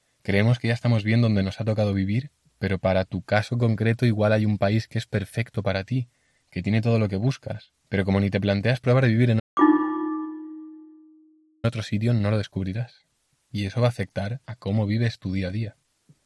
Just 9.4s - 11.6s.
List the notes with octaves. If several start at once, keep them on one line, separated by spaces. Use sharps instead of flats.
D#4 F4 D6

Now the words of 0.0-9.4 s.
Creemos que ya estamos bien donde nos ha tocado vivir, pero para tu caso concreto igual hay un país que es perfecto para ti, que tiene todo lo que buscas, pero como ni te planteas probar de vivir en